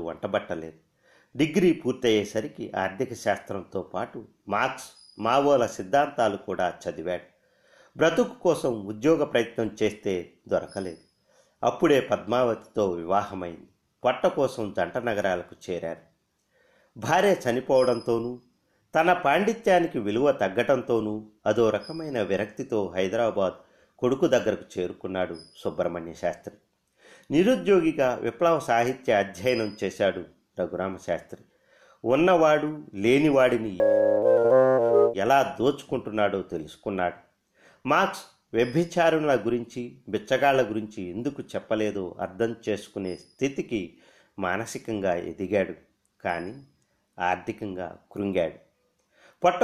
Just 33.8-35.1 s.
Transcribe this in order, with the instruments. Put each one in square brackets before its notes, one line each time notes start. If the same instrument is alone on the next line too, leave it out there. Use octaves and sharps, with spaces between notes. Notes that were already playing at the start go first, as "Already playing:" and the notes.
Already playing: [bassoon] G#2 [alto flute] C#5
[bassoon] A#2 [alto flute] C5
[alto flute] A#4
[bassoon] A#2
[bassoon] C3 [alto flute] C5
[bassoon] A#2 [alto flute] A#4
[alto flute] G#4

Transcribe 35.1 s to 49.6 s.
ఎలా దోచుకుంటున్నాడో తెలుసుకున్నాడు. మార్క్స్ వ్యభిచారుల గురించి బిచ్చగాళ్ళ గురించి ఎందుకు చెప్పలేదో అర్థం చేసుకునే స్థితికి మానసికంగా ఎదిగాడు. కానీ ఆర్థికంగా కృంగాడు. పొట్ట